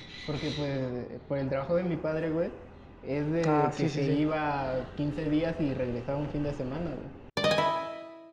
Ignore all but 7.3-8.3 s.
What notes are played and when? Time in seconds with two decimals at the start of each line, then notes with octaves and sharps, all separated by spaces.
7.37 D5
7.44 D#5
7.51 G#5
7.58 E4